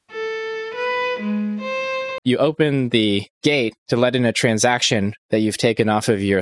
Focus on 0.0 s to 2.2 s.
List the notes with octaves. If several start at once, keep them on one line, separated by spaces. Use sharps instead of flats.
A4
B4
G#3
C5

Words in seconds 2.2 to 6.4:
You open the gate to let in a transaction that you've taken off of your